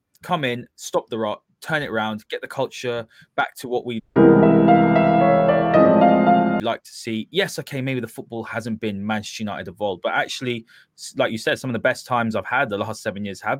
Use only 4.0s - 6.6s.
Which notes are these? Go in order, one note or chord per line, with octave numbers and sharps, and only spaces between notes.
C2 C3 E3 G#3 B3 A#4
E5
F5
E5
C#5
D5
A2 F3 G#3 C4 D#5
F5
F5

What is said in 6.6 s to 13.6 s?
like to see. Yes, okay, maybe the football hasn't been Manchester United evolved, but actually, like you said, some of the best times I've had the last seven years have